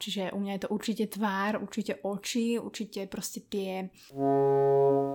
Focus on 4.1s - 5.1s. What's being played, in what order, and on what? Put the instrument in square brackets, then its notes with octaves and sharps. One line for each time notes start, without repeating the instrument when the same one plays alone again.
[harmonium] C#3